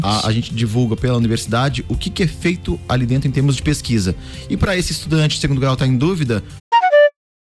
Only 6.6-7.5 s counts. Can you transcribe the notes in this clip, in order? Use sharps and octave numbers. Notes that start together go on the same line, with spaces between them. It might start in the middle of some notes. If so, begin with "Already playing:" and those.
A#5
F#5
D5